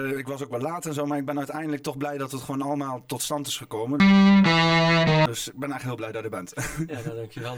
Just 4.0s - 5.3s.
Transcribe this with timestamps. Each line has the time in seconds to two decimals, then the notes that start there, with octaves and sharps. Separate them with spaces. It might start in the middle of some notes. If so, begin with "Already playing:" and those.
Already playing: G3
4.46 E3
5.07 D#3